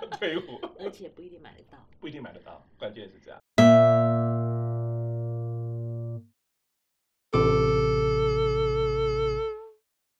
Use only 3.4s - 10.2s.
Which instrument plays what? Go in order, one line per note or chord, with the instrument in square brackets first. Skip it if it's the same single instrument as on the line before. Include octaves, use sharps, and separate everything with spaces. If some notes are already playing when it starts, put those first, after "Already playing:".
[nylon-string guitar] A#2 A#3 [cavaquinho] E5
[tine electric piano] A1 C3 D6 [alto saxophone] A4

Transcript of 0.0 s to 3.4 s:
队伍，而且不一定买得到，不一定买得到，关键是这样。